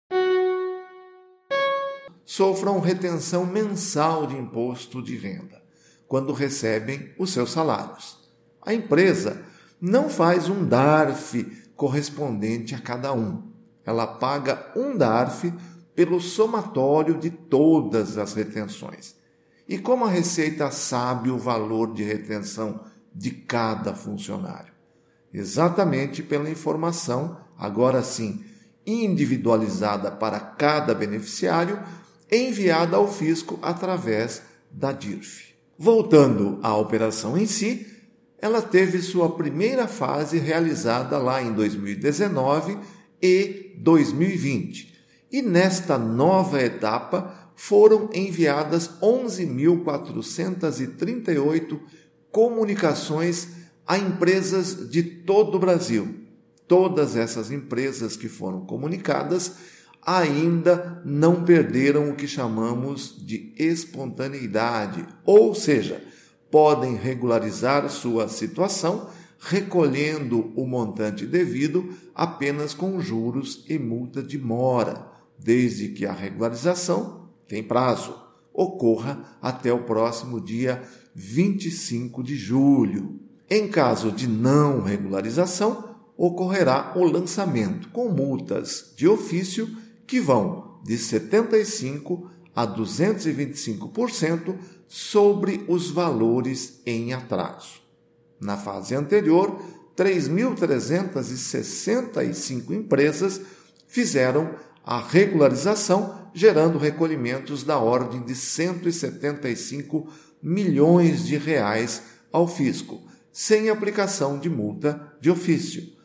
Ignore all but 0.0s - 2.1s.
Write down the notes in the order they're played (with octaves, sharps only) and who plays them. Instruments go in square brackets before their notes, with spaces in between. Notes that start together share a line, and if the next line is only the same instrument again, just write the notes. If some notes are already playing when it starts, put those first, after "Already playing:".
[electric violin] F#4
C#5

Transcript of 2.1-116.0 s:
sofram retenção mensal de imposto de renda quando recebem os seus salários. A empresa não faz um DARF correspondente a cada um. Ela paga um DARF pelo somatório de todas as retenções. E como a Receita sabe o valor de retenção de cada funcionário? Exatamente pela informação, agora sim individualizada para cada beneficiário, enviada ao fisco através da DIRF. Voltando à operação em si, ela teve sua primeira fase realizada lá em 2019 e 2020. E nesta nova etapa foram enviadas 11.438 comunicações a empresas de todo o Brasil. Todas essas empresas que foram comunicadas ainda não perderam o que chamamos de espontaneidade, ou seja, podem regularizar sua situação recolhendo o montante devido apenas com juros e multa de mora, desde que a regularização tem prazo, ocorra até o próximo dia 25 de julho. Em caso de não regularização, ocorrerá o lançamento com multas de ofício que vão de 75 a 225% sobre os valores em atraso. Na fase anterior, 3.365 empresas fizeram a regularização, gerando recolhimentos da ordem de 175 milhões de reais ao fisco sem aplicação de multa de ofício.